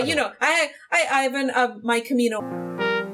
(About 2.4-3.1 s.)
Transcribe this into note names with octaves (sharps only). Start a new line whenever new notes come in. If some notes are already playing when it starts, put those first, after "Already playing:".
Already playing: A#2 F3 C4
F3
G3 A#4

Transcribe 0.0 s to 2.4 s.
other you know, one. I, I, Ivan, uh, my Camino